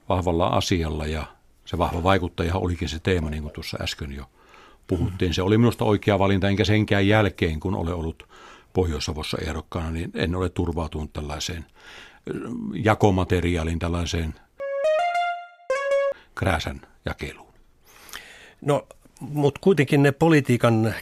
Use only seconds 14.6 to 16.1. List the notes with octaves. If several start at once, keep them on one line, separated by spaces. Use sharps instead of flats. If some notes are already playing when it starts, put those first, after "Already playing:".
Already playing: C#5
D#5
F5
F5
C5
C#5
C#5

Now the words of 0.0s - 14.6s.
vahvalla asialla. Ja se vahva vaikuttaja olikin se teema, niin kuin tuossa äsken jo puhuttiin. Se oli minusta oikea valinta, enkä senkään jälkeen, kun olen ollut Pohjois-Savossa ehdokkaana, niin en ole turvautunut tällaiseen jakomateriaalin, tällaiseen–